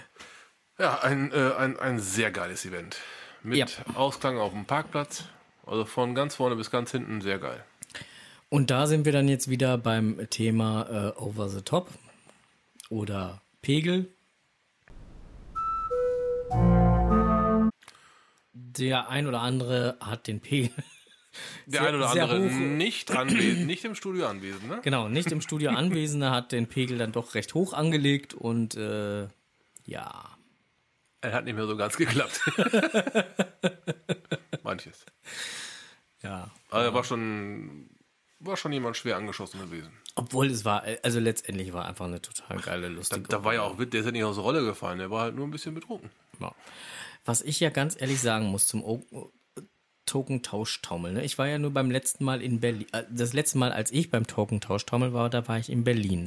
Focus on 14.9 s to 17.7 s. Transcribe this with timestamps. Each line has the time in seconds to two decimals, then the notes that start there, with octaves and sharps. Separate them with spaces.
15.55 E6
15.90 B4
16.51 A#1 A#2 F3 F#5
17.09 A3 D#6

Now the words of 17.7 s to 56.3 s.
Der ein oder andere hat den Pegel Der Sehr- eine oder andere nicht anwesend, nicht im Studio anwesend, ne? Genau, nicht im Studio Anwesende hat den Pegel dann doch recht hoch angelegt und äh, ja, Er hat nicht mehr so ganz geklappt. Manches. ja. Aber er war schon, war schon jemand schwer angeschossen gewesen. Obwohl es war, also letztendlich war einfach eine total geile, Da, lustige. da war ja auch, Wit- der ist ja nicht aus der Rolle gefallen, der war halt nur ein bisschen betrunken. Ja. Was ich ja ganz ehrlich sagen muss zum O Token-Tauschtaumel. Ne? Ich war ja nur beim letzten Mal in Berlin. äh, Das letzte Mal, als ich beim Token-Tauschtaumel war, da war ich in Berlin.